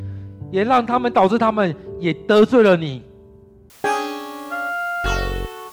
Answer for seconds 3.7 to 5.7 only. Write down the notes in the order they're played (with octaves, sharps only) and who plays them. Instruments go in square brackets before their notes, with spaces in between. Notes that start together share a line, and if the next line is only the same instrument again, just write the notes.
[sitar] C#4 D4 [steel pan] G#4 G5 G#5
[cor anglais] F5
[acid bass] F#1 [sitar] F#4 A4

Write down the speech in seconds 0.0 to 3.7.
也让他们导致他们也得罪了你。